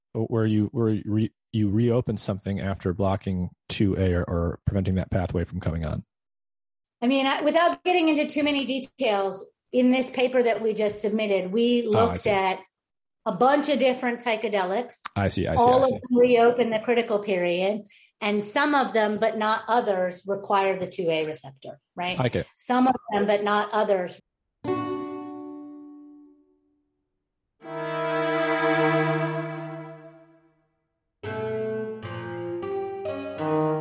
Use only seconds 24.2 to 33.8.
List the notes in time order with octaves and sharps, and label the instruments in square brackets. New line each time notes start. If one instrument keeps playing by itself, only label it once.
[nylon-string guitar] D4 F#4
[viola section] D#3 E4
[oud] B2 A3 A4
A#2 F3
G4
C#4 D#5
[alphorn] D#3 [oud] E3